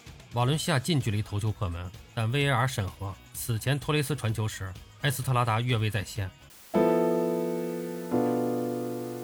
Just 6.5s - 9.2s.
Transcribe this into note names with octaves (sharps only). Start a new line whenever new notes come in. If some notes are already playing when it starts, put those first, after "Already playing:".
F3 B3 E4 A4
B2 B3 D4 F4 A4